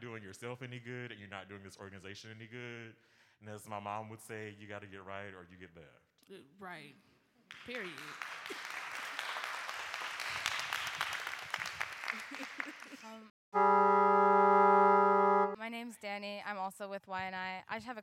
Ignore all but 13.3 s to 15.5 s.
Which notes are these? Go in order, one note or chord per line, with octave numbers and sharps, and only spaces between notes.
G3 G#4